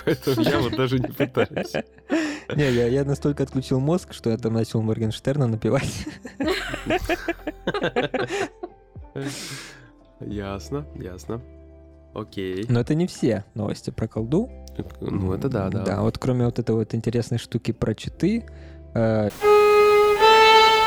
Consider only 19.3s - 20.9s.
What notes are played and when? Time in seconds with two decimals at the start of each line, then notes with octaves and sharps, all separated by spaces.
19.43 G#4
20.19 A4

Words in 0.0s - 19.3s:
поэтому я вот даже не пытаюсь. Не, я, я настолько отключил мозг, что я там начал Моргенштерна напевать. Ясно, ясно. Окей. Но это не все новости про колду. Ну, это да, да. Да, вот кроме вот этой вот интересной штуки про читы, э,